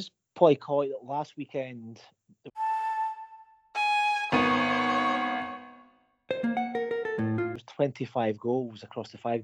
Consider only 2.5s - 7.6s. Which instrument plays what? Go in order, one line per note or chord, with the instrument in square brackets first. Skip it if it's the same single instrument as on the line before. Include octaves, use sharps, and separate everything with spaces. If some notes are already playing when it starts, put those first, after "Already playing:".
[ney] A5
[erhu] G#5
[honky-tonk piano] G#1 B3 D#7 [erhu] C#5
[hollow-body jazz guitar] C5
A#3
F#5
A#4
A#4
A4
A2
F4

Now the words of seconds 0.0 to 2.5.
just probably call it that last weekend there